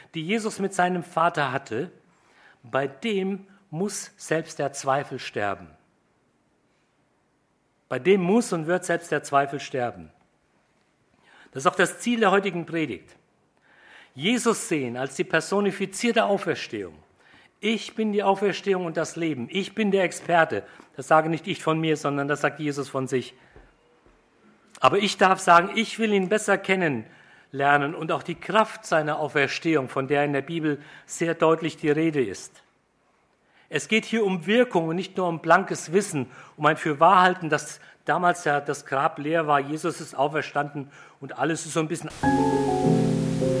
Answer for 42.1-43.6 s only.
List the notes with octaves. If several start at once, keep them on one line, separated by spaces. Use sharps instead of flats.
C#3 F#3 C4 G#5 G#6
A4 A5
G#4 G#5
F#4 F#5
C3 E3 A3 C4
C3 F#3 C5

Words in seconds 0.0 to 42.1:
die Jesus mit seinem Vater hatte, bei dem muss selbst der Zweifel sterben. Bei dem muss und wird selbst der Zweifel sterben. Das ist auch das Ziel der heutigen Predigt. Jesus sehen als die personifizierte Auferstehung. Ich bin die Auferstehung und das Leben. Ich bin der Experte. Das sage nicht ich von mir, sondern das sagt Jesus von sich. Aber ich darf sagen, ich will ihn besser kennenlernen und auch die Kraft seiner Auferstehung, von der in der Bibel sehr deutlich die Rede ist. Es geht hier um Wirkung und nicht nur um blankes Wissen, um ein Fürwahrhalten, dass damals ja das Grab leer war, Jesus ist auferstanden und alles ist so ein bisschen